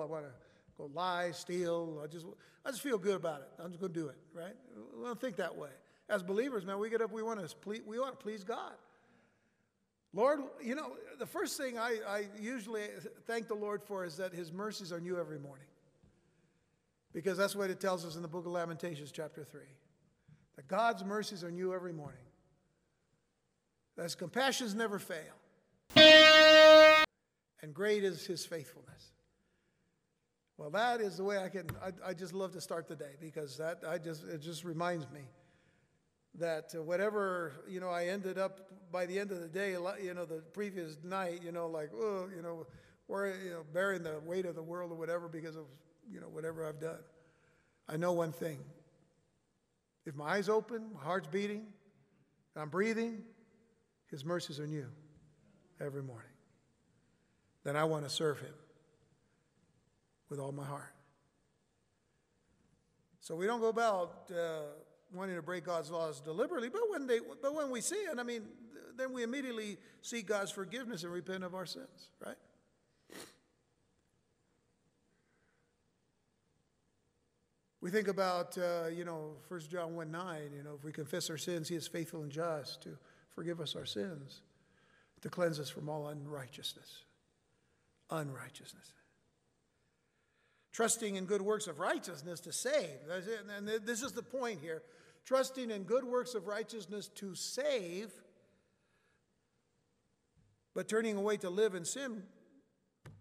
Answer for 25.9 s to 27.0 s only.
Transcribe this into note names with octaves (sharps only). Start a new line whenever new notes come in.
D#4